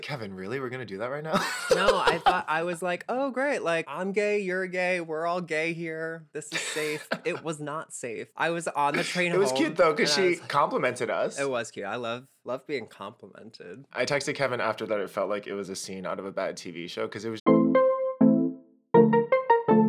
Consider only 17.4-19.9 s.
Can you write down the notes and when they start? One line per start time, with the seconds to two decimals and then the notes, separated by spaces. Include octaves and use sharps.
17.46 E3 A3 C4 E4 C6
17.75 C5 C6
18.21 E3 A3 C4 E4
18.94 D3 F3 A3 A#4 A#5
19.13 A#4 A#5
19.32 C5 C6
19.50 A#4 A#5
19.68 D3 F3 A3 A4 A5